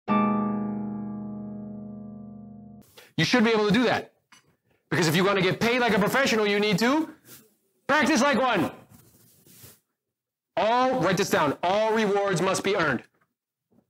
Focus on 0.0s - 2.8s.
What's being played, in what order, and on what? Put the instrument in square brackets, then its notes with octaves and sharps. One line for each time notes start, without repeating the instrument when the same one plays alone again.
[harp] D#2 B2 G#3 D#4 A5 D6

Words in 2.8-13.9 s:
You should be able to do that. Because if you want to get paid like a professional, you need to practice like one. All, write this down, all rewards must be earned.